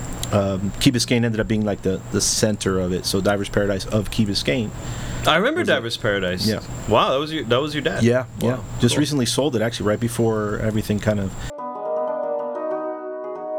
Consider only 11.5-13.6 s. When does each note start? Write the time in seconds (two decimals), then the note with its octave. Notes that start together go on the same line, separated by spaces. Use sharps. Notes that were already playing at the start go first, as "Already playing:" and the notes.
Already playing: D4
11.58 B3
11.75 G#3
11.85 A#3
11.96 B3
12.07 D4
12.23 A#3
12.39 B3
12.55 D#4 F#4
12.71 D#4 F#4
13.24 G#4
13.35 D#4 F#4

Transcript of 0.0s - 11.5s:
um, Key Biscayne ended up being like the the center of it. So Divers Paradise of Key Biscayne. I remember Was it- Divers Paradise. Yeah. Wow, that was your that was your dad. Yeah, yeah. Just cool. recently sold it actually, right before everything kind of